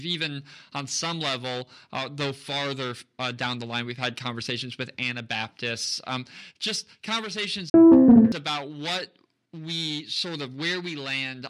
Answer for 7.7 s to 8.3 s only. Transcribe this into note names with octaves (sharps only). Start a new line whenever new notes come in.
E4
C4
A#3
A3